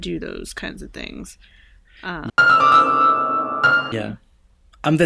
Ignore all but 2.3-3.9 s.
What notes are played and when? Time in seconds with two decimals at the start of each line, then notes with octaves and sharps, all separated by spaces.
2.38 F6
2.50 E6
2.60 D6
2.72 E6
3.64 F6